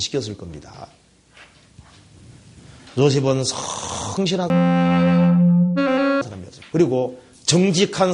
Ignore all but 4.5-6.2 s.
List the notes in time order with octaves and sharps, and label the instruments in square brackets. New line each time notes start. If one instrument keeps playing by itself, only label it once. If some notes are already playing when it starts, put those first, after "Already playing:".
Already playing: [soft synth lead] F3 [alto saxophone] C4
[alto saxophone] C#4
C4
C#4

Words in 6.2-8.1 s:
사람이었어요. 그리고 정직한